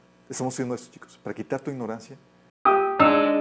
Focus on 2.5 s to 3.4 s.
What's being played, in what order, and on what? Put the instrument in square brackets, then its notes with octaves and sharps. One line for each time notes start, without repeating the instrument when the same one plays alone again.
[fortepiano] G4 D#6
[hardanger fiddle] G#3 D4 [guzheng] D#4 [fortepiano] E6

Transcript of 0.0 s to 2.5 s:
estamos haciendo esto, chicos, para quitar tu ignorancia